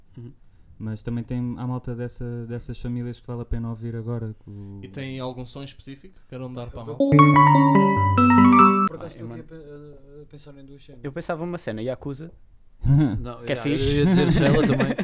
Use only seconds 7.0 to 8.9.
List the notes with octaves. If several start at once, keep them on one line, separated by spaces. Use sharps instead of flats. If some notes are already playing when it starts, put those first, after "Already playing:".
Already playing: C#4
D3
C#6
D3 B5
A#5
C#4
G3 B5
G2
B3 E6
A#5
G3 B5
C#6
D6
G3 E6